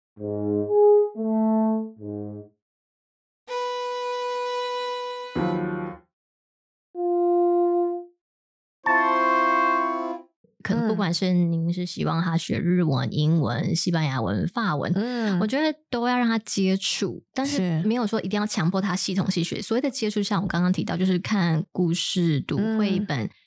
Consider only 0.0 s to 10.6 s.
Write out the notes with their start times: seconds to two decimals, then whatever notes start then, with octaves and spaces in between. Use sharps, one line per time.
0.20 G#2
0.69 G#4
1.17 A3
1.99 G#2
3.49 B4
5.36 D#2 F3 F#3
6.96 F4
8.86 C4 E4 F4 C5 A5 C#6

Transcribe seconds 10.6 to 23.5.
可能不管是您是希望他学日文、英文、西班牙文、法文，嗯，我觉得都要让他接触，但是没有说一定要强迫他系统性学。所谓的接触，像我刚刚提到，就是看故事、读绘本、嗯、